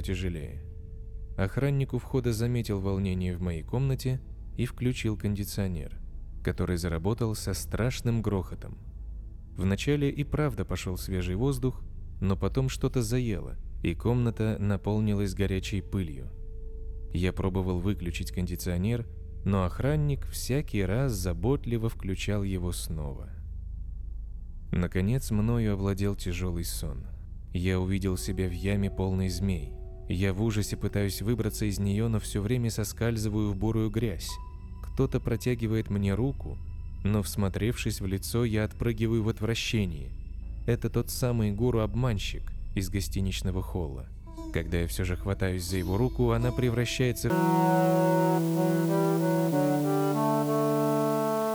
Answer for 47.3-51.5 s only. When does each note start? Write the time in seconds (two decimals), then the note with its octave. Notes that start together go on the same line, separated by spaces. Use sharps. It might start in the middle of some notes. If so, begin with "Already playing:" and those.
Already playing: E3 F#3
48.56 F#3
48.88 G3
49.19 F#3
49.51 D3 F#3
49.83 G3
50.14 A3
50.46 A3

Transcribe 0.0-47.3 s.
тяжелее. Охранник у входа заметил волнение в моей комнате и включил кондиционер, который заработал со страшным грохотом. Вначале и правда пошел свежий воздух, но потом что-то заело, и комната наполнилась горячей пылью. Я пробовал выключить кондиционер, но охранник всякий раз заботливо включал его снова. Наконец мною овладел тяжелый сон. Я увидел себя в яме полной змей. Я в ужасе пытаюсь выбраться из нее, но все время соскальзываю в бурую грязь. Кто-то протягивает мне руку, но, всмотревшись в лицо, я отпрыгиваю в отвращении. Это тот самый гуру-обманщик из гостиничного холла. Когда я все же хватаюсь за его руку, она превращается